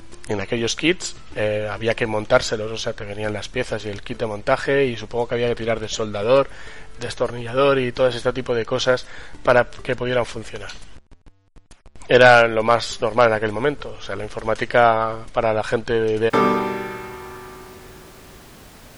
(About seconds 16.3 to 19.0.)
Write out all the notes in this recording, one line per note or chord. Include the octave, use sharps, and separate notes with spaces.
B2 D#3 G3 A4 D6